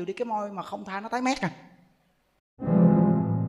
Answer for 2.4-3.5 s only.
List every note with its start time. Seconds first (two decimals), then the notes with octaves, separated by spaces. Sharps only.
2.62 C3 E3 F3 G3 G#3 C4
3.03 A2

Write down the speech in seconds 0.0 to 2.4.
đi cái môi mà không tha nó tái mét à.